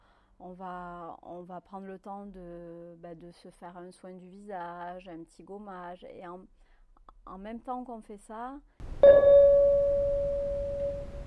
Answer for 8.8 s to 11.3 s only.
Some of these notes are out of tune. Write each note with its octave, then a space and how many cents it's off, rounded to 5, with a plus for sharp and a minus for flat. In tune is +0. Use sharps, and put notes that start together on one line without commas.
C#5 +30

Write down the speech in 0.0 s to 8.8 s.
on va, on va prendre le temps de, bah, de se faire un soin du visage, un petit gommage. Et en, en même temps qu'on fait ça,